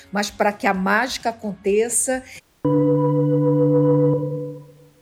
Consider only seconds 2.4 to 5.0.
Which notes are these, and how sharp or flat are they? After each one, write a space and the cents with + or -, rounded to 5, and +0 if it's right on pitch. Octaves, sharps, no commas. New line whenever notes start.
D3 +0 B4 +0